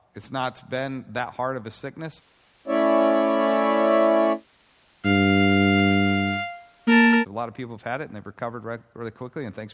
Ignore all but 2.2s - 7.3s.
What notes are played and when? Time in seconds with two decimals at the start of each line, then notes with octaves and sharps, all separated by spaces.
2.68 A3 C#4 E4 C#5 D5 E5
5.05 G2 F5
6.88 A#3 A#4 A5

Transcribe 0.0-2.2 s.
it's not been that hard of a sickness.